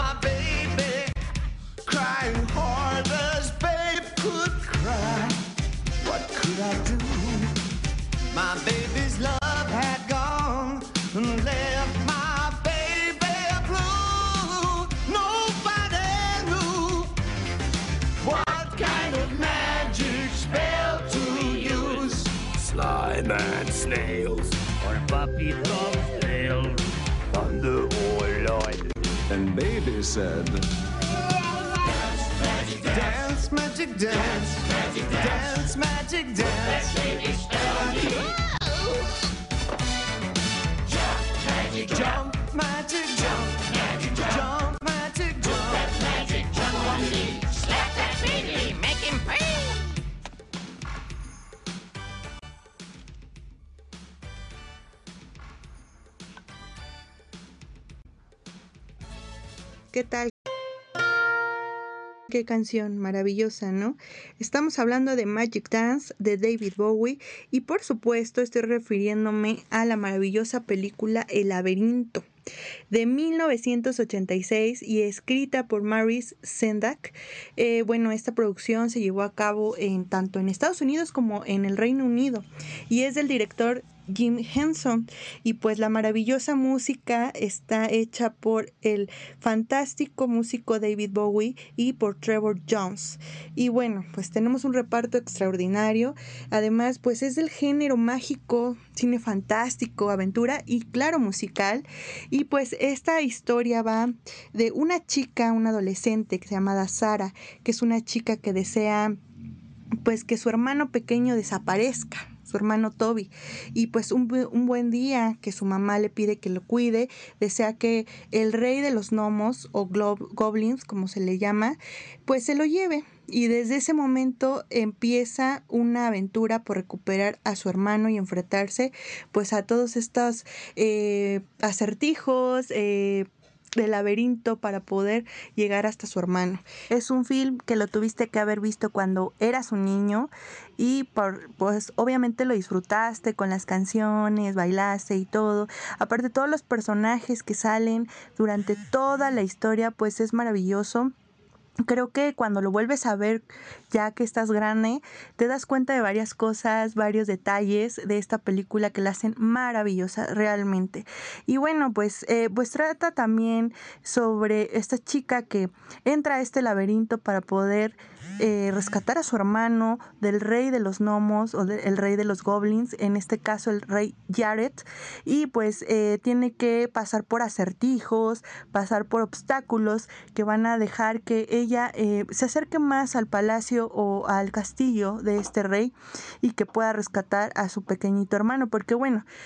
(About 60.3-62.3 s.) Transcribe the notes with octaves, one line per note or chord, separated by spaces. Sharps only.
C5
F4 A#4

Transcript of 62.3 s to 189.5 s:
¿Qué canción? Maravillosa, ¿no? Estamos hablando de Magic Dance de David Bowie y por supuesto estoy refiriéndome a la maravillosa película El laberinto de 1986 y escrita por Maurice Sendak. Eh, bueno, esta producción se llevó a cabo en tanto en Estados Unidos como en el Reino Unido y es del director Jim Henson. Y pues la maravillosa música está hecha por el fantástico músico David Bowie y por Trevor Jones. Y bueno pues tenemos un reparto extraordinario. Además pues es del género mágico cine fantástico aventura y claro musical. Y pues esta historia va de una chica una adolescente que se llama Sara que es una chica que desea pues que su hermano pequeño desaparezca su hermano Toby. Y pues un, un buen día que su mamá le pide que lo cuide, desea que el rey de los gnomos o goblins, como se le llama, pues se lo lleve. Y desde ese momento empieza una aventura por recuperar a su hermano y enfrentarse pues a todos estos eh, acertijos, eh, del laberinto para poder llegar hasta su hermano. Es un film que lo tuviste que haber visto cuando eras un niño y por, pues obviamente lo disfrutaste con las canciones, bailaste y todo. Aparte todos los personajes que salen durante toda la historia pues es maravilloso. Creo que cuando lo vuelves a ver ya que estás grande, te das cuenta de varias cosas, varios detalles de esta película que la hacen maravillosa realmente. Y bueno, pues, eh, pues trata también sobre esta chica que entra a este laberinto para poder eh, rescatar a su hermano del rey de los gnomos o del rey de los goblins, en este caso el rey Jared, y pues eh, tiene que pasar por acertijos, pasar por obstáculos que van a dejar que ella eh, se acerque más al palacio o al castillo de este rey y que pueda rescatar a su pequeñito hermano, porque bueno,